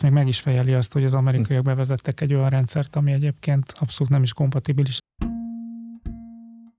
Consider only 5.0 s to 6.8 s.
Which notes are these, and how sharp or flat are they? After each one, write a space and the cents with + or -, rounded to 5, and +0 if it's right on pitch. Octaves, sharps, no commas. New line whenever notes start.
A#3 -15
A#3 -25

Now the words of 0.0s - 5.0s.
még meg is fejeli azt, hogy az amerikaiak bevezettek egy olyan rendszert, ami egyébként abszolút nem is kompatibilis